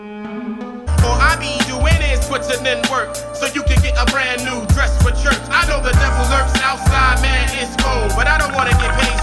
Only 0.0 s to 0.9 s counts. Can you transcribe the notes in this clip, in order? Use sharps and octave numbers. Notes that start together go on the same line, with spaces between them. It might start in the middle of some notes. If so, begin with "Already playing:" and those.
Already playing: G#3
A3
B3
A3
B3